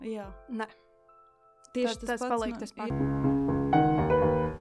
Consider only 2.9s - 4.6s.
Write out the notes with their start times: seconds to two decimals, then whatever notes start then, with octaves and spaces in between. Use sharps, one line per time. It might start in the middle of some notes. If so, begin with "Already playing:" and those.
Already playing: C#2
3.00 C#3
3.24 C#3
3.48 C#2
3.73 D#3 F#5
3.98 D#2
4.10 B4
4.22 D#2